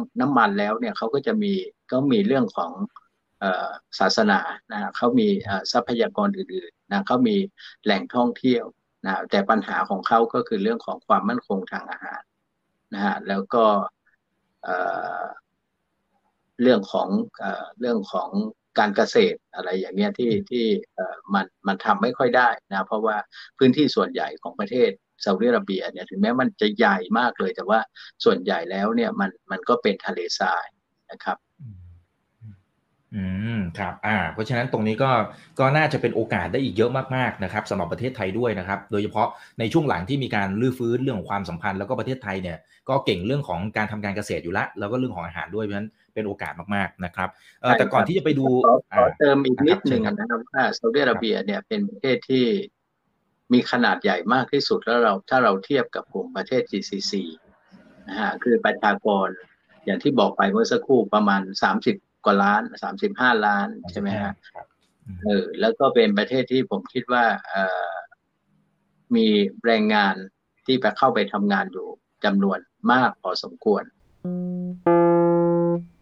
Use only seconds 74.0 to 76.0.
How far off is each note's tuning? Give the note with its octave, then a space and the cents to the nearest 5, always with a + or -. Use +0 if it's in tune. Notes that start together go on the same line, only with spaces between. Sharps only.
F3 +45
F3 -35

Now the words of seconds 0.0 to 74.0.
น้ำมันแล้วเนี่ยเขาก็จะมีก็มีเรื่องของศาสนานะเขามีทรัพยากรอื่นๆนะเขามีแหล่งท่องเที่ยวนะแต่ปัญหาของเขาก็คือเรื่องของความมั่นคงทางอาหารนะฮะแล้วก็เรื่องของเรื่องของการเกษตรอะไรอย่างเงี้ยที่ที่มันมันทำไม่ค่อยได้นะเพราะว่าพื้นที่ส่วนใหญ่ของประเทศซาอุดิอาระเบียเนี่ยถึงแม้มันจะใหญ่มากเลย แต่ว่าส่วนใหญ่แล้วเนี่ยมันมันก็เป็นทะเลทรายนะครับอืมครับอ่าเพราะฉะนั้นตรงนี้ก็ก็น่าจะเป็นโอกาสได้อีกเยอะมากๆนะครับสำหรับประเทศไทยด้วยนะครับ โดยเฉพาะในช่วงหลังที่มีการลื้อฟื้นเรื่องของความสัมพันธ์ แล้วก็ประเทศไทยเนี่ยก็เก่งเรื่องของการทำการเกษตรอยู่แล้วแล้วก็เรื่องของอาหารด้วยเพราะฉะนั้นเป็นโอกาสมากๆนะครับเออแต่ก่อนที่จะไปดูขอเติมอีกนิดหนึ่งนะครับว่าซาอุดิอาระเบียเนี่ยเป็นประเทศที่ มีขนาดใหญ่มากที่สุดแล้วเราถ้าเราเทียบกับกลุ่มประเทศ GCC นะฮะคือประชากรอย่างที่บอกไปเมื่อสักครู่ประมาณสามสิบกว่าล้านสามสิบห้าล้านใช่ไหมฮะเออแล้วก็เป็นประเทศที่ผมคิดว่าเออมีแรงงานที่ไปเข้าไปทำงานอยู่จำนวนมากพอสมควร